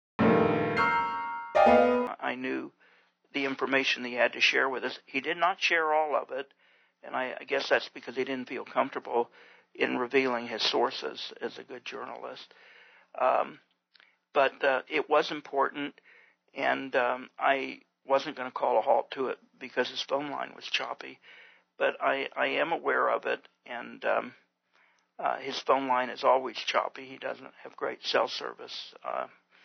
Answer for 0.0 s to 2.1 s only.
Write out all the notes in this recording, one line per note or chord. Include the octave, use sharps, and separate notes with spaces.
A#1 G2 D#3 A3
A#5 C#6 E6 F6 G6 C7
D5 D#5 F5 G5 G#5
B3 D#5 F5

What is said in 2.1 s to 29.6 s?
I knew the information he had to share with us. He did not share all of it, and I, I guess that's because he didn't feel comfortable in revealing his sources as a good journalist. Um, but uh, it was important, and um, I wasn't going to call a halt to it because his phone line was choppy. But I, I am aware of it, and um, uh, his phone line is always choppy. He doesn't have great cell service, uh,